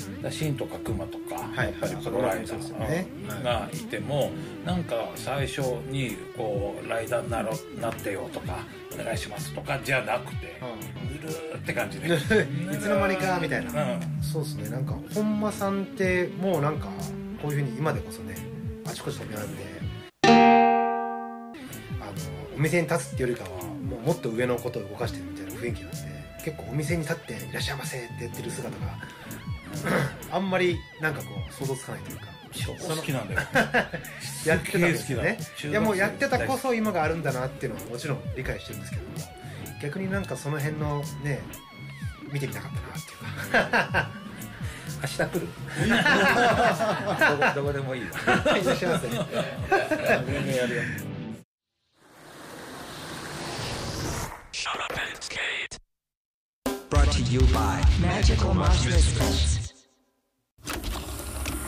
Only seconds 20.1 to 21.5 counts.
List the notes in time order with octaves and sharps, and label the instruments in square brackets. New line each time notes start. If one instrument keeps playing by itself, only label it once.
[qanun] A#3 G4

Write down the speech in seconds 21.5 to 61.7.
あのお店に立つっていうよりかはもうもっと上のことを動かしてるみたいな雰囲気なんで結構お店に立って「いらっしゃいませ」って言ってる姿があんまりなんかこう想像つかないというか。超好きなんだよ。やってたんですよね。いやもうやってたこそ今があるんだなっていうのはもちろん理解してるんですけども逆になんかその辺のね見てみたかったなっていうか。明日来る？どこどこでもいいわ。いらっしゃいませ全然やるよ。Shut up and skate. Brought to you by Magical Mosh Misfits.